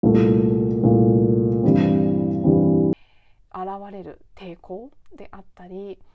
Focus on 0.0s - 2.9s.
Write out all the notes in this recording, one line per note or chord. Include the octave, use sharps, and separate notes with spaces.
C2 A#2 A3
C2 A#2 A3
G2 E3 G3 C4
G2 E3 G3 C4